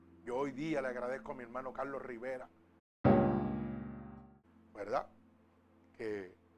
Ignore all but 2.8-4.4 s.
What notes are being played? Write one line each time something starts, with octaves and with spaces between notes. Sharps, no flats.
C#2 G2 A#2 G3 G#3 C#5